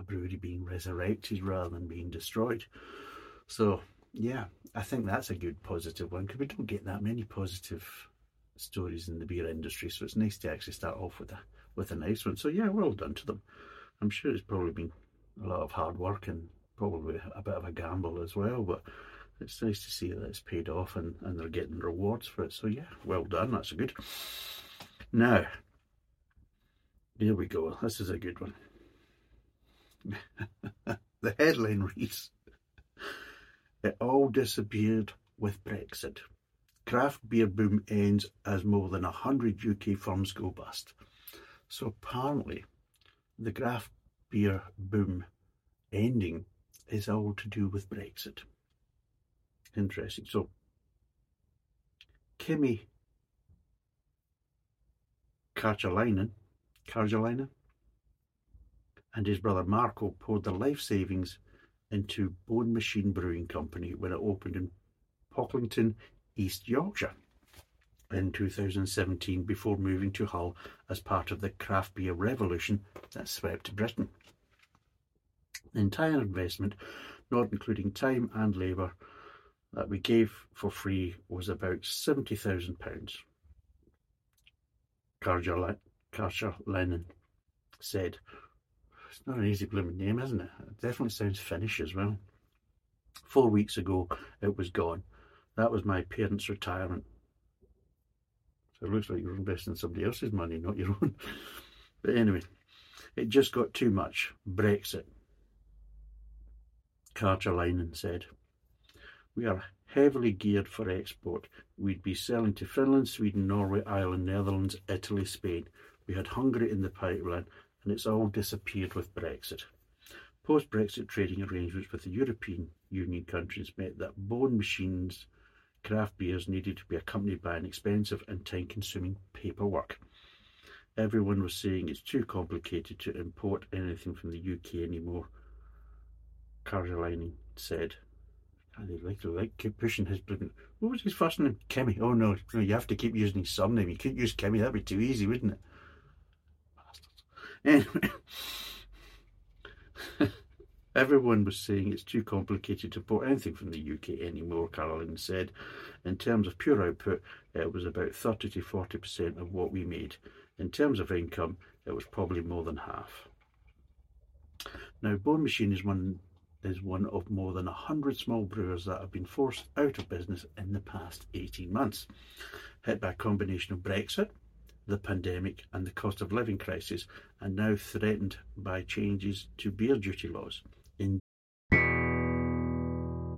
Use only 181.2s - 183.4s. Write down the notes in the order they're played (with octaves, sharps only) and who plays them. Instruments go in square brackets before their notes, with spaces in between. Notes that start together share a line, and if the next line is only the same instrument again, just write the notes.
[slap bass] E2 B2 [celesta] B6 C#7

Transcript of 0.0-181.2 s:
brewery being resurrected rather than being destroyed. So yeah, I think that's a good positive one because we don't get that many positive stories in the beer industry. So it's nice to actually start off with a with a nice one. So yeah, well done to them. I'm sure it's probably been a lot of hard work and probably a bit of a gamble as well, but it's nice to see that it's paid off and, and they're getting rewards for it. So yeah, well done. That's a good. Now, here we go. This is a good one. the headline reads, "It all disappeared with Brexit." craft beer boom ends as more than 100 UK firms go bust. So apparently, the craft beer boom ending is all to do with Brexit. Interesting. So, Kimmy Karjalainen, Karjalainen and his brother Marco poured their life savings into Bone Machine Brewing Company when it opened in Pocklington East Yorkshire in 2017 before moving to Hull as part of the craft beer revolution that swept Britain. The entire investment, not including time and labour, that we gave for free was about £70,000. Karcher Lennon said, It's not an easy blooming name, isn't it? It definitely sounds Finnish as well. Four weeks ago, it was gone that was my parents' retirement. So it looks like you're investing somebody else's money, not your own. but anyway, it just got too much. Brexit. Karjalainen said. We are heavily geared for export. We'd be selling to Finland, Sweden, Norway, Ireland, Netherlands, Italy, Spain. We had Hungary in the pipeline, and it's all disappeared with Brexit. Post Brexit trading arrangements with the European Union countries meant that Bone Machines craft beers needed to be accompanied by an expensive and time consuming paperwork. Everyone was saying it's too complicated to import anything from the UK anymore. Caroline said. And they like like keep pushing his blooming. What was his first name? Kimmy. Oh no, no, you have to keep using his surname. You couldn't use Kimmy. That'd be too easy, wouldn't it? Anyway. Everyone was saying it's too complicated to import anything from the UK anymore, Caroline said. In terms of pure output, it was about 30 to 40% of what we made. In terms of income, it was probably more than half. Now, Bone Machine is one is one of more than 100 small brewers that have been forced out of business in the past 18 months, hit by a combination of Brexit, the pandemic, and the cost of living crisis, and now threatened by changes to beer duty laws. In